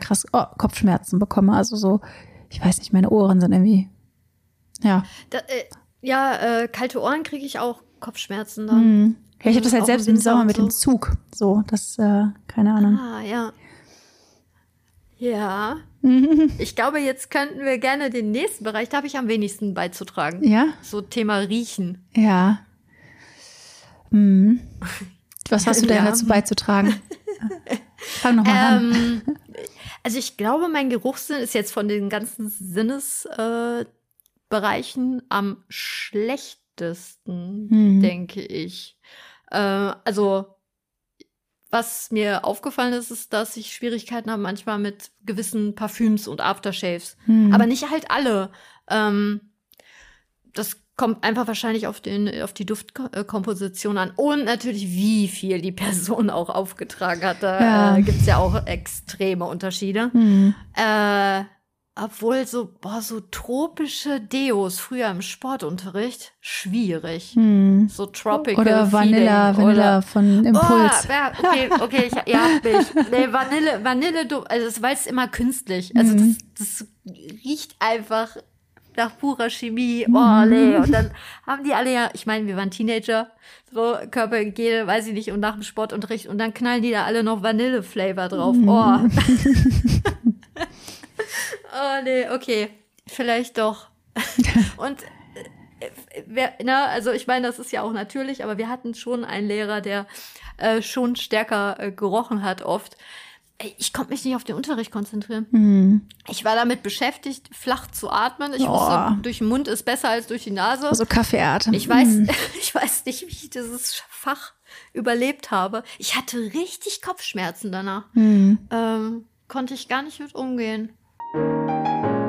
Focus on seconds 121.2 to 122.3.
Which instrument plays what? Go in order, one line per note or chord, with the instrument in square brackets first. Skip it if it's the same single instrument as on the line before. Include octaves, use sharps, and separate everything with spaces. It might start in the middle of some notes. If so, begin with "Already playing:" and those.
Already playing: [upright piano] A#5
D#3 A#3 C#4
G5
G#5
A#2 G#3 C#4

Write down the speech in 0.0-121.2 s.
krass oh, Kopfschmerzen bekomme. Also so, ich weiß nicht, meine Ohren sind irgendwie, ja. Da, äh, ja, äh, kalte Ohren kriege ich auch Kopfschmerzen dann. Mhm. Ja, ich habe das halt selbst im Sommer mit und dem Zug. So, das, äh, keine Ahnung. Ah, ja. Ja. Ich glaube, jetzt könnten wir gerne den nächsten Bereich, da habe ich am wenigsten beizutragen. Ja? So Thema Riechen. Ja. Mhm. Was hast du denn Ja. dazu beizutragen? Fang nochmal an. Ähm, also ich glaube, mein Geruchssinn ist jetzt von den ganzen Sinnesbereichen äh, am schlechtesten, Mhm. denke ich. Äh, also was mir aufgefallen ist, ist, dass ich Schwierigkeiten habe manchmal mit gewissen Parfüms und Aftershaves. Mhm. Aber nicht halt alle. Ähm, das kommt einfach wahrscheinlich auf, den, auf die Duftkomposition an und natürlich, wie viel die Person auch aufgetragen hat. Da Ja. äh, gibt es ja auch extreme Unterschiede. Mhm. Äh, obwohl so, boah, so tropische Deos früher im Sportunterricht, schwierig. Mhm. So tropical Oder Vanilla, Feeling Vanilla oder von Impuls. Oh, ja, okay, okay, ich, habt mich. Nee, Vanille, Vanille, du- also es war jetzt immer künstlich. Also Mhm. das, das riecht einfach nach purer Chemie. Oh, nee. Und dann haben die alle ja, ich meine, wir waren Teenager, so Körperhygiene, weiß ich nicht, und nach dem Sportunterricht und dann knallen die da alle noch Vanille-Flavor drauf. Mhm. Oh. oh, nee, okay. Vielleicht doch. und wer, na, also ich meine, das ist ja auch natürlich, aber wir hatten schon einen Lehrer, der äh, schon stärker äh, gerochen hat oft. Ich konnte mich nicht auf den Unterricht konzentrieren. Mhm. Ich war damit beschäftigt, flach zu atmen. Ich oh. wusste, durch den Mund ist besser als durch die Nase. Also Kaffeeatem. Ich weiß, mhm. ich weiß nicht, wie ich dieses Fach überlebt habe. Ich hatte richtig Kopfschmerzen danach. Mhm. Ähm, konnte ich gar nicht mit umgehen.